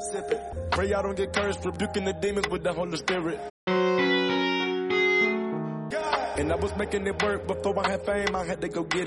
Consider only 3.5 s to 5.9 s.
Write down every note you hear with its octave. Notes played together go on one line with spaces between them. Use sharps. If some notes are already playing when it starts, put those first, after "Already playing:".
F#3 C5
C#4 B4
C#4 A#4
F#4
F#4 G#4
A3
D#3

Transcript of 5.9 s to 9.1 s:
God. And I was making it work before I had fame, I had to go get